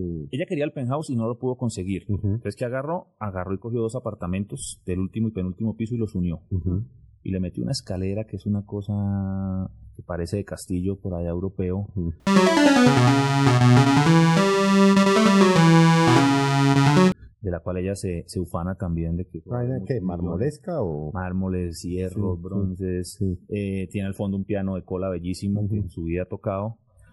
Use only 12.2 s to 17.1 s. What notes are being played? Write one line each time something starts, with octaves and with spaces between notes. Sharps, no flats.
G3
F#3
E4
D4
C#4
B3
C#3
B2
C#3
B2
B2
C#3
C#3
D3
E3
G3
G3
G3
A3
G3
F#3
E3
B2
C#3
C#3
D3
F#3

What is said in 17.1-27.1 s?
de la cual ella se, se ufana también de que... ¿Qué? ¿Marmolesca o...? Mármoles, hierros, bronces. Eh, tiene al fondo un piano de cola bellísimo que en su vida ha tocado